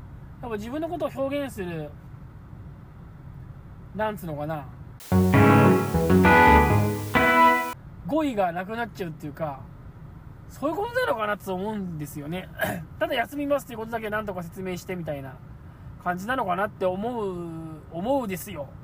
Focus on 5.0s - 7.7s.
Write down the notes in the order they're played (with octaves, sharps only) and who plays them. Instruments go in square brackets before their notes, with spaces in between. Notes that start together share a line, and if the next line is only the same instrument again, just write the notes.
[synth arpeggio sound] F#2 F#3
[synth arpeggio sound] G#2 G#3 [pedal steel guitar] C#3 E3 A3 C#4
[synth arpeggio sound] G#2 G#3
F#2 F#3
E2 E3
F#2 F#3
[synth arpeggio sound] E2 E3 [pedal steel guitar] B3 D4 G#4 B4
[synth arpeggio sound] D2 D3
G#2 G#3
[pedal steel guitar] B3 E4 B4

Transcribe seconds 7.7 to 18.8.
語彙がなくなっちゃうっていうか、そういうことなのかなって思うんですよね。ただ休みますっていうことだけなんとか説明してみたいな感じなのかなって思う、思うですよ。